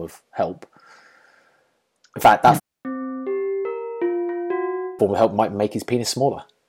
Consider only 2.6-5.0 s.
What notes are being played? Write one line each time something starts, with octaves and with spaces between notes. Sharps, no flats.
C4
G4
A#4
F4
F4
F#4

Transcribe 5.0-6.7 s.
form of help might make his penis smaller.